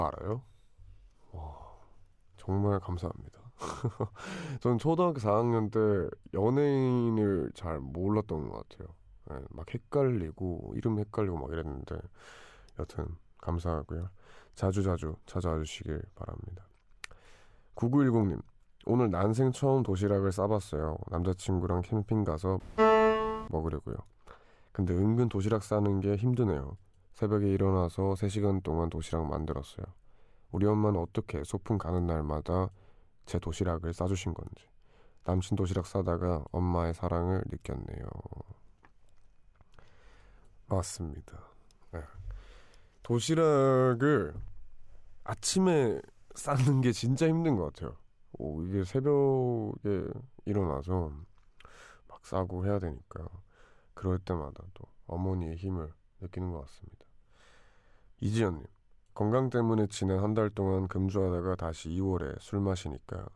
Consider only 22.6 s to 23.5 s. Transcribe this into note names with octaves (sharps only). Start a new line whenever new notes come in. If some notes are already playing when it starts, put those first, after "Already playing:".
A3